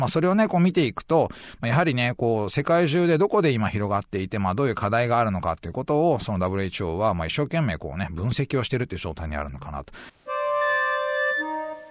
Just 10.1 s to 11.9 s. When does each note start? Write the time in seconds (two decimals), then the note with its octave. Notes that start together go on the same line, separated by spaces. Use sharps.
10.28 C5 D5
10.60 A6
11.39 D#4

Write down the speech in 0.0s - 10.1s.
まあそれをね、こう見ていくと、やはりね、こう、世界中でどこで今広がっていて、まあどういう課題があるのかっていうことを、その WHO は、まあ一生懸命こうね、分析をしてるっていう状態にあるのかなと。